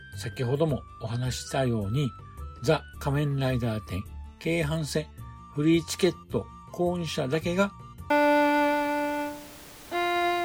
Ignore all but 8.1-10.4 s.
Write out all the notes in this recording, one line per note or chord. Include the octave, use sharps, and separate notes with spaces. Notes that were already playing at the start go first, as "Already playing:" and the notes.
Already playing: D4
F4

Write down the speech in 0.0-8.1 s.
先ほどもお話ししたように、ザ・仮面ライダー展京阪線フリーチケット購入者だけが